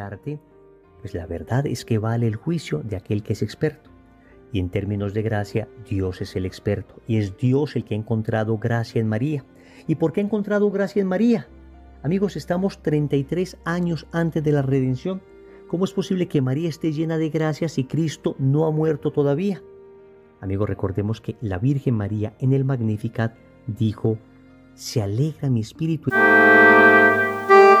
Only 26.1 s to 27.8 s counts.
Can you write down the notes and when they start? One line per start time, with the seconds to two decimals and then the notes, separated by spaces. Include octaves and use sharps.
26.13 G#2 A3 A#3 G4
27.49 G#3 A3 G4